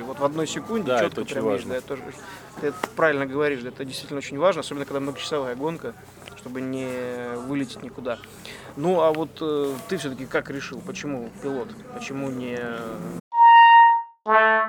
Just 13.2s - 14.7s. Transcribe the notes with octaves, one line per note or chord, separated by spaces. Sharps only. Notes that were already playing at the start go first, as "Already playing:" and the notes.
A#5
A3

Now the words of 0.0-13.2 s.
Вот в одной секунде Да, четко это очень прям важно. есть, да, тоже, ты это правильно говоришь, да, это действительно очень важно, особенно когда многочасовая гонка, чтобы не вылететь никуда. Ну, а вот э, ты все-таки как решил, почему пилот, почему не э,